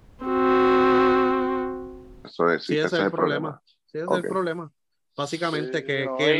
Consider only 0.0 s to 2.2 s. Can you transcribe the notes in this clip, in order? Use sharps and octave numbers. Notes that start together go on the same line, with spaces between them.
C4 F#4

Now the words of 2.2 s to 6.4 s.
Eso es, sí, ese, es el problema. Sí, ese es el problema básicamente que,